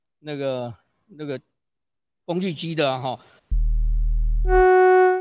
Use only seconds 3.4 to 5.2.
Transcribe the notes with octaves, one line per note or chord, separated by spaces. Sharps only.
D#1
F#4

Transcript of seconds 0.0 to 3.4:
那个那个工具机的哈